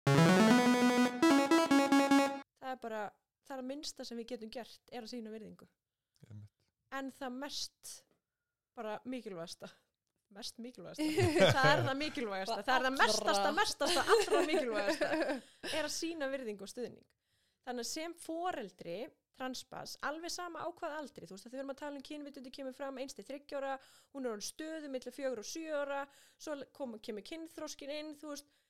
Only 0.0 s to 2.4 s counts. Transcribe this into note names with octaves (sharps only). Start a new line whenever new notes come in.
C#3
E3
F#3
A3
B3
E4
C#4
E4
C#4
C#4
C#4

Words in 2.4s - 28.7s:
það er bara, það er að minnsta sem við getum gert er að sína virðingu. Einmitt. en það mest bara mikilvægasta mest mikilvægasta, það er það mikilvægasta. Það er það mestasta, mestasta, allra mikilvægasta er að sína virðingu og stuðning. Þannig að sem foreldri transpass, alveg sama á hvað aldri þú veist að þau erum að tala um kynvitundi kemur fram einstið þryggjóra, hún er á stöðu millir fjögur og sjö ára, svo kom, kemur kynþróskin inn, þú veist